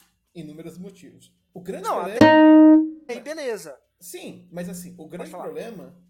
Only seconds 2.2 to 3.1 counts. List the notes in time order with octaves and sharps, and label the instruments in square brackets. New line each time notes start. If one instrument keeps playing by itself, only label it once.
[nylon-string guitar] D#4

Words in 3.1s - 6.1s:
até aí beleza. Sim, mas assim, o grande problema